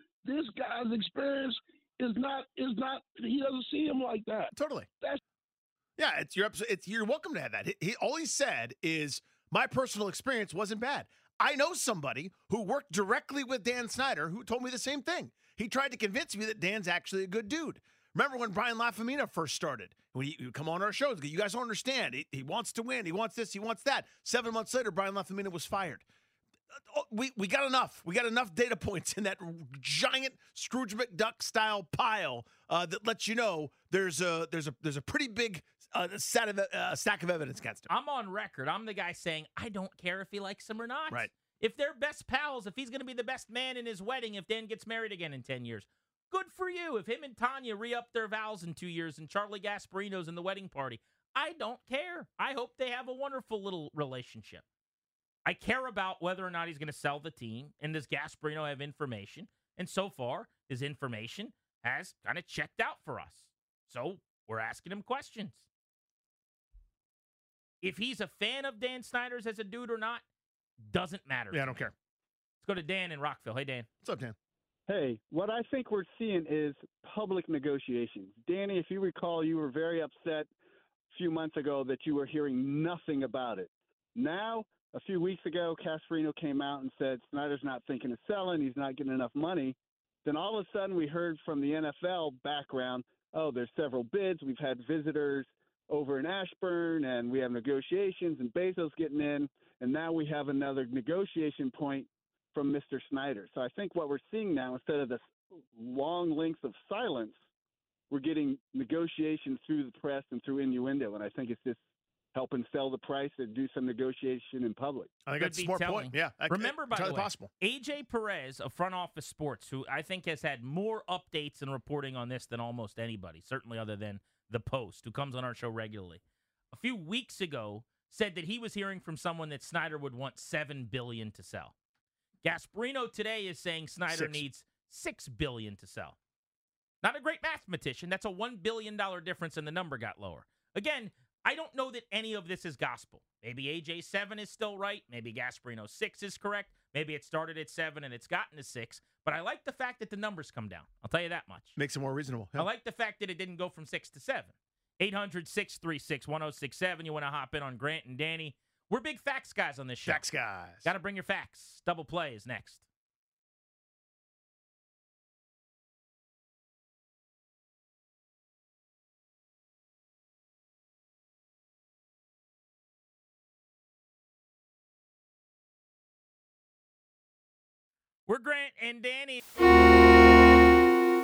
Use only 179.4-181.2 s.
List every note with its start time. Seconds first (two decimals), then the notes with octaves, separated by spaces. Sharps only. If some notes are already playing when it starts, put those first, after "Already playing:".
179.59 D2 C4 F4 F#4 A#4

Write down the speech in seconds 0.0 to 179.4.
This guy's experience is not is not. He doesn't see him like that. Totally. That's- yeah, it's your episode. It's you're welcome to have that. He, he all he said is my personal experience wasn't bad. I know somebody who worked directly with Dan Snyder who told me the same thing. He tried to convince me that Dan's actually a good dude. Remember when Brian Lafemina first started? When he, would come on our shows, you guys don't understand. He, he wants to win. He wants this. He wants that. Seven months later, Brian Lafemina was fired. Oh, we we got enough. We got enough data points in that giant Scrooge McDuck style pile uh, that lets you know there's a there's a there's a pretty big uh, set of uh, stack of evidence against him. I'm on record. I'm the guy saying I don't care if he likes him or not. Right. If they're best pals, if he's going to be the best man in his wedding, if Dan gets married again in 10 years, good for you. If him and Tanya re up their vows in two years and Charlie Gasparino's in the wedding party, I don't care. I hope they have a wonderful little relationship. I care about whether or not he's going to sell the team and does Gasparino have information. And so far, his information has kind of checked out for us. So we're asking him questions. If he's a fan of Dan Snyder's as a dude or not, doesn't matter. Yeah, I don't me. care. Let's go to Dan in Rockville. Hey, Dan. What's up, Dan? Hey, what I think we're seeing is public negotiations. Danny, if you recall, you were very upset a few months ago that you were hearing nothing about it. Now, a few weeks ago, Gasparino came out and said Snyder's not thinking of selling, he's not getting enough money. Then all of a sudden, we heard from the NFL background, oh, there's several bids. We've had visitors over in Ashburn, and we have negotiations, and Bezos getting in, and now we have another negotiation point from Mr. Snyder. So I think what we're seeing now, instead of this long lengths of silence, we're getting negotiations through the press and through innuendo, and I think it's just helping sell the price and do some negotiation in public. I think Could that's a smart telling. point. Yeah. I- Remember, by the way, possible. AJ Perez of Front Office Sports, who I think has had more updates and reporting on this than almost anybody, certainly other than the Post, who comes on our show regularly. A few weeks ago, said that he was hearing from someone that Snyder would want seven billion to sell. Gasparino today is saying Snyder Six. needs six billion to sell. Not a great mathematician. That's a one billion dollar difference, and the number got lower. Again, I don't know that any of this is gospel. Maybe AJ seven is still right. Maybe Gasparino six is correct. Maybe it started at seven and it's gotten to six. But I like the fact that the numbers come down. I'll tell you that much. Makes it more reasonable. I like the fact that it didn't go from six to seven. 800 636 1067. You want to hop in on Grant and Danny. We're big facts guys on this show. Facts guys. Got to bring your facts. Double play is next. We're Grant and Danny.